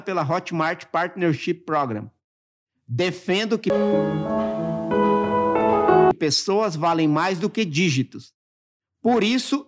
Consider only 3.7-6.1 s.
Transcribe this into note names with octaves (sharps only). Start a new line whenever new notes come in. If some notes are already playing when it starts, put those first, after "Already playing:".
Already playing: G#3 C#5
D#3
A3
E3
G#3 B4
A2 B4
A3 A4
G#4
E3 F#4